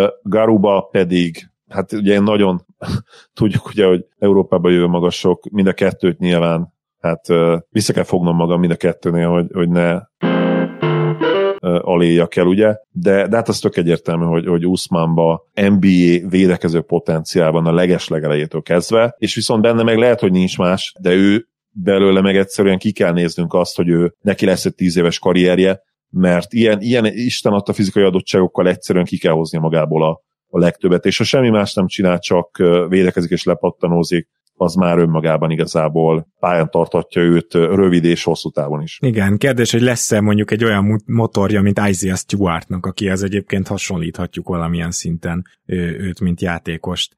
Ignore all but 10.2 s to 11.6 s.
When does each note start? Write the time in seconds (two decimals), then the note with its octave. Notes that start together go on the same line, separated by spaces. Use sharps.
10.23 F3 G#3 A#3 C4
10.82 D#3 F4 A4
11.21 E4 A#4 B4
11.34 G4 D5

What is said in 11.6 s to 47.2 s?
aléjak el, ugye? De, de hát az tök egyértelmű, hogy, hogy Usmanba NBA védekező potenciál van a leges kezdve, és viszont benne meg lehet, hogy nincs más, de ő belőle meg egyszerűen ki kell néznünk azt, hogy ő neki lesz egy tíz éves karrierje, mert ilyen, ilyen Isten adta fizikai adottságokkal egyszerűen ki kell hozni magából a, a legtöbbet, és ha semmi más nem csinál, csak védekezik és lepattanózik, az már önmagában igazából pályán tartatja őt rövid és hosszú távon is. Igen, kérdés, hogy lesz-e mondjuk egy olyan motorja, mint Isaiah Stewartnak, akihez egyébként hasonlíthatjuk valamilyen szinten őt, mint játékost.